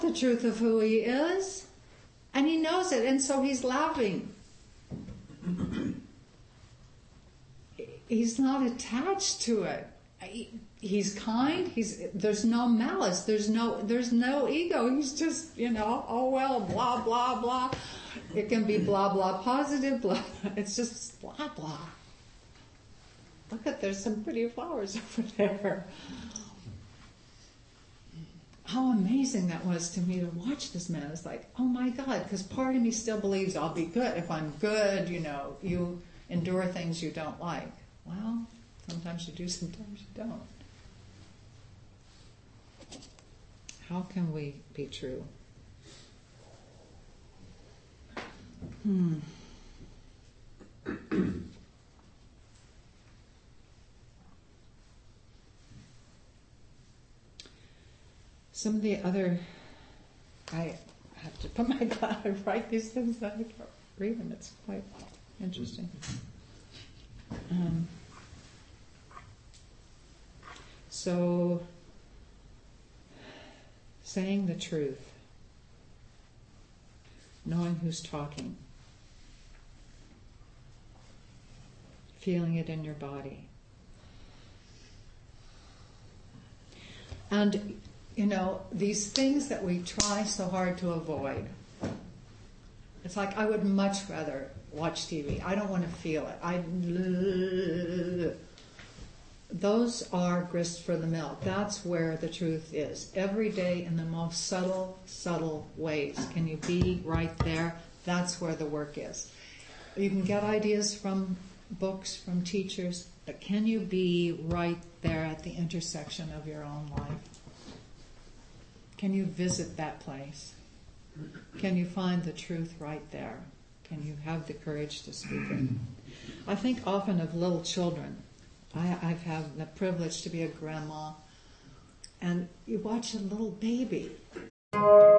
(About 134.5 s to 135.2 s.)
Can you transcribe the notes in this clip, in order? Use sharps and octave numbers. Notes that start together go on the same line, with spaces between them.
G#3 G#4
F3